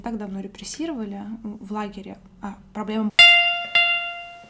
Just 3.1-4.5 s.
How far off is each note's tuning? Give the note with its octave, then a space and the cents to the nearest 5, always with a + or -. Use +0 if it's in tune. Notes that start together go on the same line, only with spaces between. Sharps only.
F5 -10
F5 -15